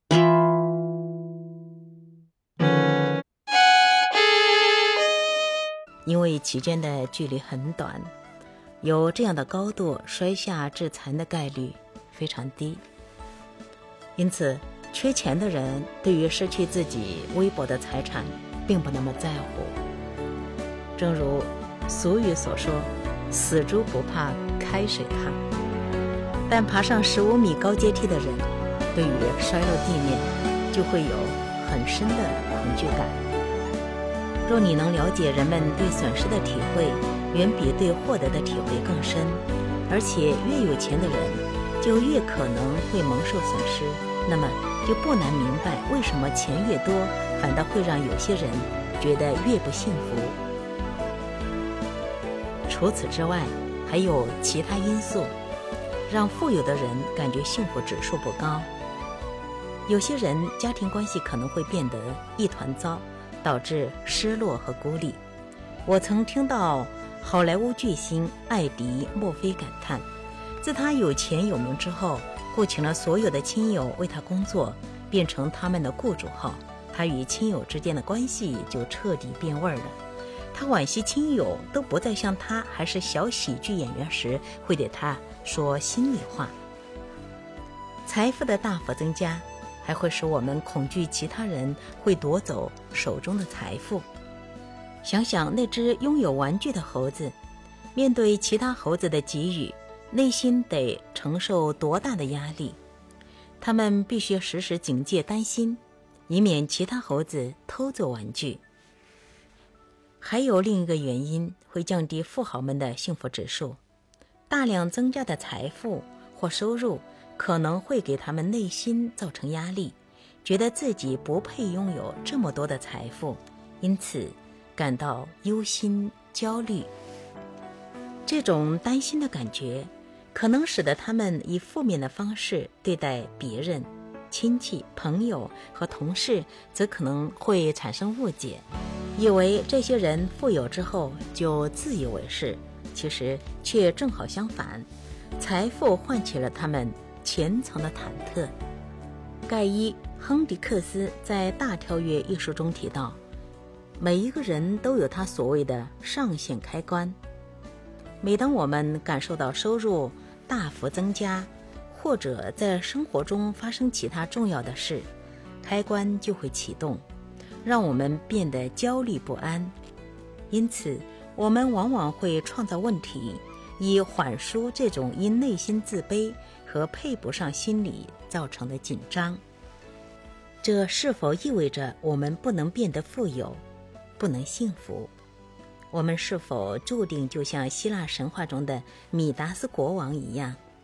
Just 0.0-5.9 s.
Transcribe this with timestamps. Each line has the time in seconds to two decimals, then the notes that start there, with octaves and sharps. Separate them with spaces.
0.11 E3 E4 F4 E5
2.60 D3 D#3 F3 A#3 C#4 B4
3.49 F#5 G#5
4.13 G#4 A4
4.98 D#5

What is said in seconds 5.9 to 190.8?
因为其间的距离很短，有这样的高度摔下致残的概率非常低。因此，缺钱的人对于失去自己微薄的财产，并不那么在乎。正如俗语所说：“死猪不怕开水烫。”但爬上十五米高阶梯的人，对于摔落地面，就会有很深的恐惧感。若你能了解人们对损失的体会，远比对获得的体会更深，而且越有钱的人。就越可能会蒙受损失，那么就不难明白为什么钱越多，反倒会让有些人觉得越不幸福。除此之外，还有其他因素，让富有的人感觉幸福指数不高。有些人家庭关系可能会变得一团糟，导致失落和孤立。我曾听到好莱坞巨星艾迪·墨菲感叹。自他有钱有名之后，雇请了所有的亲友为他工作，变成他们的雇主后，他与亲友之间的关系就彻底变味了。他惋惜亲友都不再像他还是小喜剧演员时会对他说心里话。财富的大幅增加，还会使我们恐惧其他人会夺走手中的财富。想想那只拥有玩具的猴子，面对其他猴子的给予。内心得承受多大的压力？他们必须时时警戒、担心，以免其他猴子偷走玩具。还有另一个原因会降低富豪们的幸福指数：大量增加的财富或收入可能会给他们内心造成压力，觉得自己不配拥有这么多的财富，因此感到忧心焦虑。这种担心的感觉，可能使得他们以负面的方式对待别人，亲戚、朋友和同事则可能会产生误解，以为这些人富有之后就自以为是，其实却正好相反，财富唤起了他们潜藏的忐忑。盖伊·亨迪克斯在《大跳跃》一书中提到，每一个人都有他所谓的上限开关。每当我们感受到收入大幅增加，或者在生活中发生其他重要的事，开关就会启动，让我们变得焦虑不安。因此，我们往往会创造问题，以缓舒这种因内心自卑和配不上心理造成的紧张。这是否意味着我们不能变得富有，不能幸福？我们是否注定就像希腊神话中的米达斯国王一样，